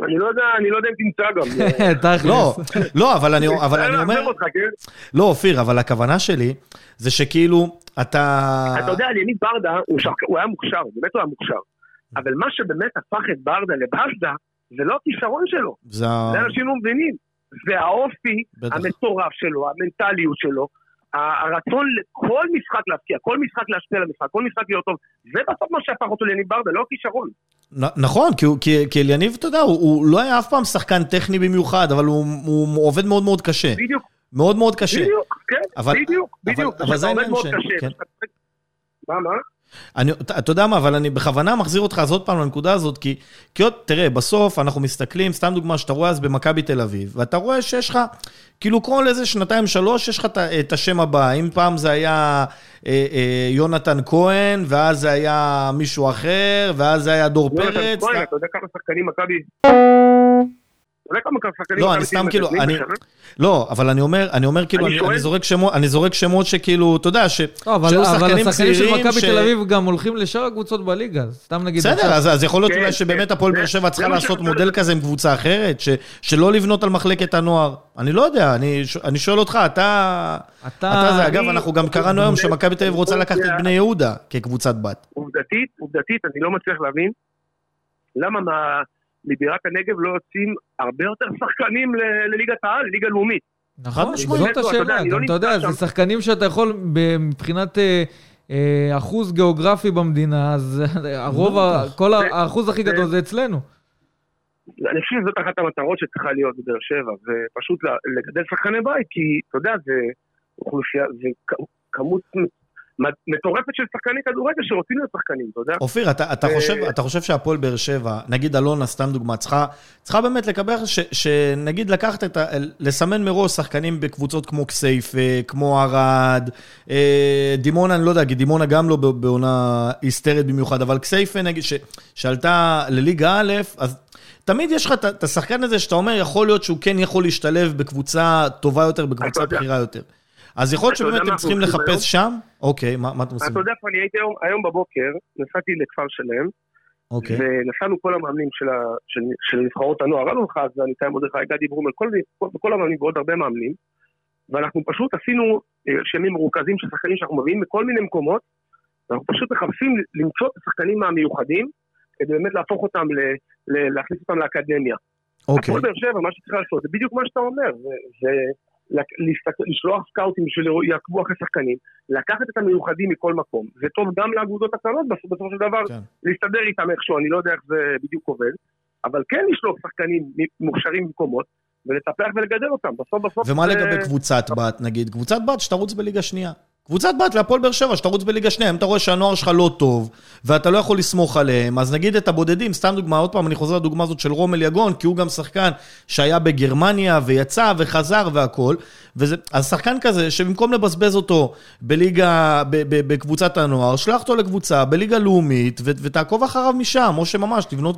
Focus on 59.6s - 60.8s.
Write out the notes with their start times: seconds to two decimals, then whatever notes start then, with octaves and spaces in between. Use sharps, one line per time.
59.64 C#4
59.68 B3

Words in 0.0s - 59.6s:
אני לא יודע, אני לא יודע אם תמצא גם. תכלס. לא, לא, אבל אני אבל אני אני אומר... אותך, כן? לא, אופיר, אבל הכוונה שלי, זה שכאילו, אתה... אתה יודע, יניב ברדה, הוא שחק- הוא היה מוכשר, באמת הוא היה מוכשר. אבל מה שבאמת הפך את ברדה לבזדה, זה לא הכישרון שלו. זה זה אנשים לא מבינים. זה האופי בטח. המטורף שלו, המנטליות שלו, הרצון לכל משחק להפקיע, כל משחק להשפיע על המשחק, כל משחק להיות טוב. זה בסוף מה שהפך אותו ליניב ברדה, לא הכישרון. נכון, כי, כי, כי אליניב, אתה יודע, הוא, הוא לא היה אף פעם שחקן טכני במיוחד, אבל הוא, הוא עובד מאוד מאוד קשה. בדיוק, מאוד מאוד קשה. בדיוק, כן, אבל- בדיוק, אבל- בדיוק. אבל זה העניין מאוד ש- קשה, כן. מה, מה? אני, אתה אתה יודע מה, אבל אני בכוונה מחזיר אותך אז עוד פעם לנקודה הזאת, כי, כי עוד, תראה, בסוף אנחנו מסתכלים, סתם דוגמה שאתה רואה אז במכבי תל אביב, ואתה רואה שיש לך, כאילו כל איזה שנתיים, שלוש, יש לך את השם הבא. אם פעם זה היה אה, אה, יונתן כהן, ואז זה היה מישהו אחר, ואז זה היה דור יונתן פרץ. כהן, אתה יודע כמה שחקנים מכבי...